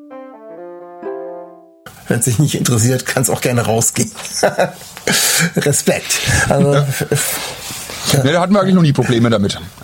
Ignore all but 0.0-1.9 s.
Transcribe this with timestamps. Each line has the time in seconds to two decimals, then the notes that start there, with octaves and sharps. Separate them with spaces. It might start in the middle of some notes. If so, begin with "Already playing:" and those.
Already playing: D4
0.11 C4
0.34 A3
0.49 E3
0.57 F3
0.81 F3
1.02 E4 G4 C5 G5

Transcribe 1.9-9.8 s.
wenn es sich nicht interessiert, kann es auch gerne rausgehen. Respekt. Also, Ja. Ja, da hatten wir eigentlich noch nie Probleme damit.